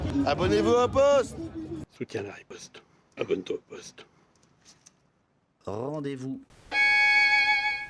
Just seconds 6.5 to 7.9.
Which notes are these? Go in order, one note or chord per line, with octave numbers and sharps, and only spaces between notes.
G#5 C#7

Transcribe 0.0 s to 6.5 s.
Abonnez-vous au poste. Soutiens la riposte. Abonne-toi au poste. Rendez-vous.